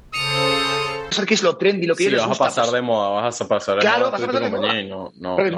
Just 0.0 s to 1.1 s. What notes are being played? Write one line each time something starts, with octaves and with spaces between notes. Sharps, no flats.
C#3 A4 C5 D#6 C#7 F7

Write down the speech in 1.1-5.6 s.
saber qué es lo trendy, lo que sí, vas a pasar de moda, vas a pasar de claro, moda. Vas a pasar de moda. No, no, Pero tú